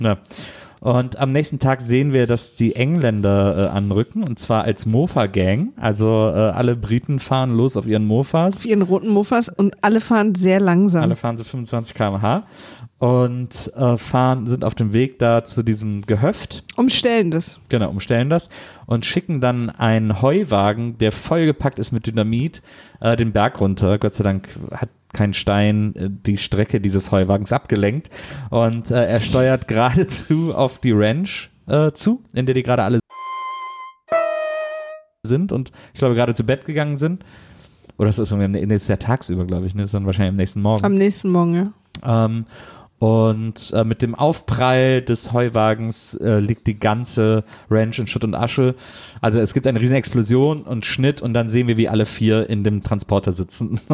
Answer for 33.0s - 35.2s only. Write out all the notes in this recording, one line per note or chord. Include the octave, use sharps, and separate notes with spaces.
C6
D#5 E5